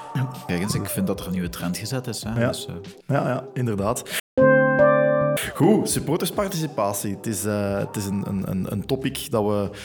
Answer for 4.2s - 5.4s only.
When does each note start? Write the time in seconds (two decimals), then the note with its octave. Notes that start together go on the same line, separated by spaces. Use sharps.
4.38 D3 A3 C4 C5
4.79 D5
5.21 D3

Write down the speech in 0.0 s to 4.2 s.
Ja. Kijk eens, ik vind dat er een nieuwe trend gezet is. Hè? Ja. Dus, ja, ja, inderdaad.